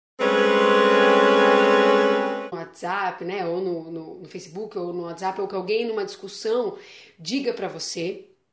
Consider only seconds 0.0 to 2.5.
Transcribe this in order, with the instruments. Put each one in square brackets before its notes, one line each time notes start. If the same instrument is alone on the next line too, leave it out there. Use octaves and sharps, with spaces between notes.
[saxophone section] G3 G#3 C4 C#4 A4 B4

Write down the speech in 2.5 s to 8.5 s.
WhatsApp, né, ou no, no, no Facebook ou no WhatsApp, ou que alguém numa discussão diga para você,